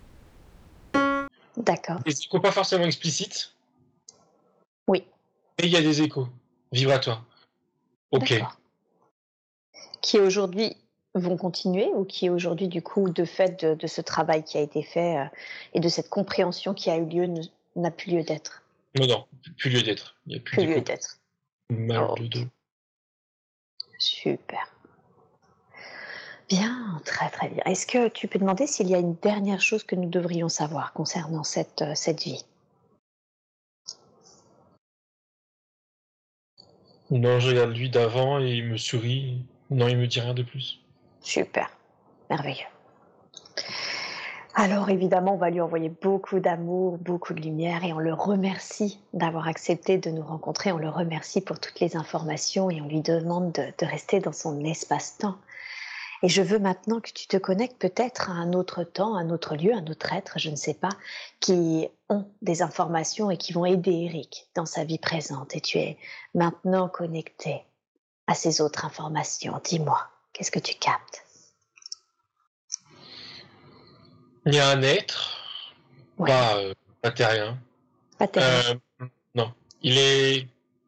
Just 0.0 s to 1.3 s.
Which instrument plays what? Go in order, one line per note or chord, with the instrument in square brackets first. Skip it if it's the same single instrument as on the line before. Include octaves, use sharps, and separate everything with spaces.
[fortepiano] C#4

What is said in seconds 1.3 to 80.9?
D'accord. Des échos pas forcément explicites. Oui. Mais il y a des échos vibratoires. Ok. Qui aujourd'hui vont continuer ou qui aujourd'hui, du coup, de fait de, de, ce travail qui a été fait euh, et de cette compréhension qui a eu lieu, n'a plus lieu d'être Non, non, plus lieu d'être. Il n'y a plus, plus lieu d'être. Oh. Super. Bien, très très bien. Est-ce que tu peux demander s'il y a une dernière chose que nous devrions savoir concernant cette, euh, cette vie? Non, je regarde lui d'avant et il me sourit. Non, il me dit rien de plus. Super, merveilleux. Alors évidemment, on va lui envoyer beaucoup d'amour, beaucoup de lumière et on le remercie d'avoir accepté de nous rencontrer. On le remercie pour toutes les informations et on lui demande de, rester dans son espace-temps. Et je veux maintenant que tu te connectes peut-être à un autre temps, un autre lieu, un autre être, je ne sais pas, qui ont des informations et qui vont aider Eric dans sa vie présente. Et tu es maintenant connecté à ces autres informations. Dis-moi, qu'est-ce que tu captes? Il y a un être, pas, euh, pas terrien. Pas terrien. Euh, non, il est.